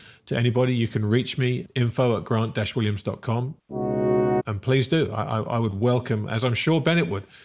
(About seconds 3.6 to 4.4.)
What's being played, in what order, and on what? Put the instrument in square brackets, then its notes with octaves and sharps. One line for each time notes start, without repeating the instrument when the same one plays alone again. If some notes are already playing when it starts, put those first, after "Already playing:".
[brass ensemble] C#2 B2 G#3 D#4 F#4